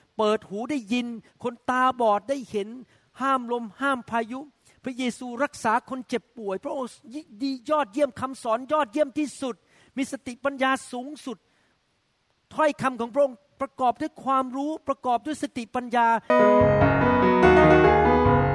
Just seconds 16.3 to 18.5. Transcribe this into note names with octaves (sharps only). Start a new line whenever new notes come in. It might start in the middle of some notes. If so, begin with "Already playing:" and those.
Already playing: B3 D#5
G#3
F#1
F#2
B3
F#3
D#2 F#4
D#4
D#3
F#4
D#2 G#4
B3
F#1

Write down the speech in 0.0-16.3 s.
เปิดหูได้ยินคนตาบอดได้เห็นห้ามลมห้ามพายุพระเยซูรักษาคนเจ็บป่วย พระองค์ดียอดเยี่ยมคำสอนยอดเยี่ยมที่สุดมีสติปัญญาสูงสุดถ้อยคำของพระองค์ประกอบด้วยความรู้ประกอบด้วยสติปัญญา